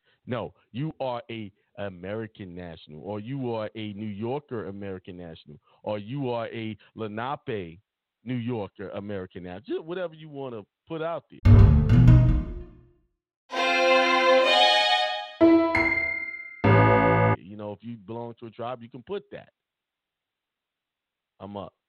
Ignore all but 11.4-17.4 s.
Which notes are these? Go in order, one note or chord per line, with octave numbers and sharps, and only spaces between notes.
D#1 G2
D2
B2 E3
D#4
F4
C4 F4 C5
D#5 F#5 G#5
E4
C7
A1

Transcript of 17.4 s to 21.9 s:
You know, if you belong to a tribe, you can put that. I'm a,